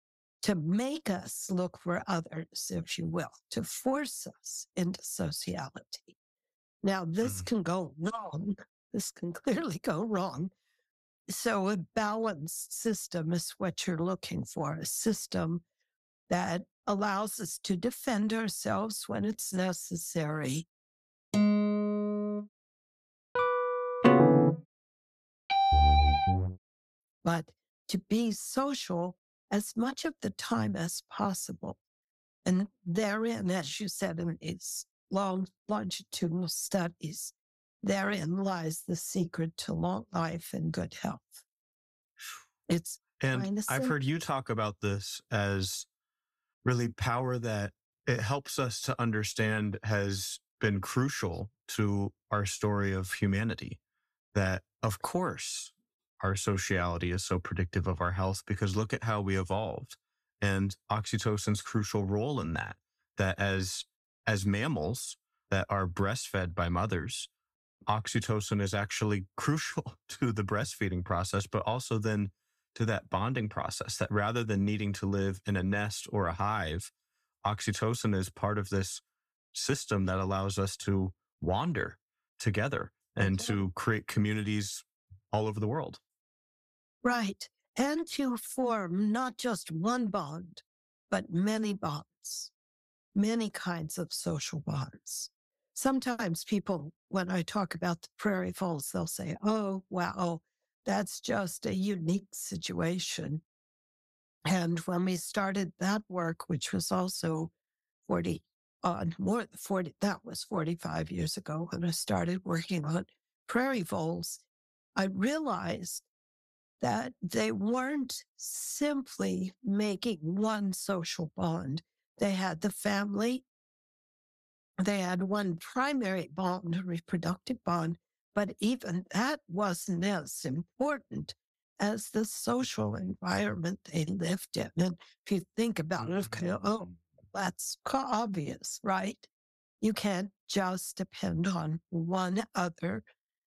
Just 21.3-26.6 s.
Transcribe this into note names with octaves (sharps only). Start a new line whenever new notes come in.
G#3
B4 D6
A#2 C#3 B3 F4 F#4 G#4
D3 E3
G5
D2
F#2